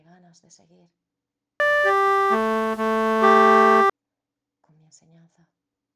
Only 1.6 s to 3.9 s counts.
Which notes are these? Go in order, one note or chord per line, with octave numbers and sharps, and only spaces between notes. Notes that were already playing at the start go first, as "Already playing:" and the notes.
Already playing: D5
G4
A3
A3
G4